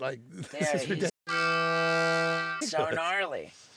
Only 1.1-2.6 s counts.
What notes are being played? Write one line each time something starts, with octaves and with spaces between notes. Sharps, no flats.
E3 G4 D6 F6 C#7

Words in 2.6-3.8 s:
he's so gnarly.